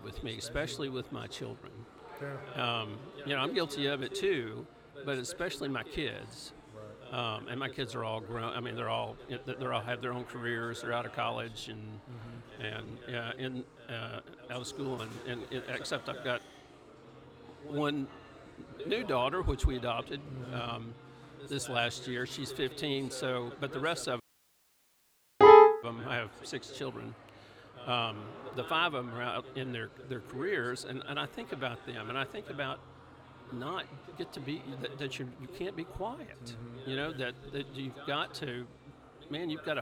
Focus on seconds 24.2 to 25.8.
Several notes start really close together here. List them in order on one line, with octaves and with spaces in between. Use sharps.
G#4 B5 A4 G#5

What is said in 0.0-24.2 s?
with me, especially with my children. Um, you know, I'm guilty of it too, but especially my kids. Um, and my kids are all grown. I mean, they're all they're all have their own careers. They're out of college and and yeah, in uh, out of school. And, and and except I've got one new daughter, which we adopted um, this last year. She's 15. So, but the rest of